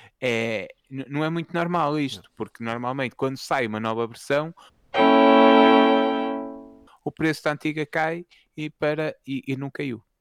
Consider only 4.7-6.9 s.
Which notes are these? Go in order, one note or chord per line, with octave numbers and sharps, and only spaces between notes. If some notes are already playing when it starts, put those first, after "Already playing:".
A#3 C#4 E4 A4 C#5 G5